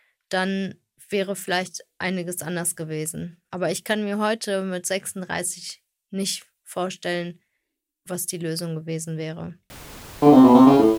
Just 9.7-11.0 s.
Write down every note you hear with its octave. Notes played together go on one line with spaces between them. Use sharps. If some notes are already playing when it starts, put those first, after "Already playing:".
D3
C3
B2
C3
C#3
A2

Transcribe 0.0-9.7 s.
dann wäre vielleicht einiges anders gewesen. Aber ich kann mir heute mit 36 nicht vorstellen, was die Lösung gewesen wäre.